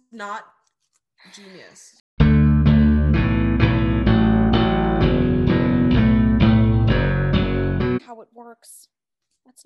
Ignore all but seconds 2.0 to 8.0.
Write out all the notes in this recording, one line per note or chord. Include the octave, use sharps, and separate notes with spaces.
D2 D3 A3
D2 D3 A3
B1 A2 E3
B1 A2 E3
A1 A2 F#3
A1 A2 F#3
F#1 E2 B2 F#3
F#1 E2 B2 F#3
B1 A2 E3 A3
B1 A2 E3 A3
F#1 F#2 F#3
F#1 F#2 F#3
B2 F#3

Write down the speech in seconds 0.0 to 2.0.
not genius.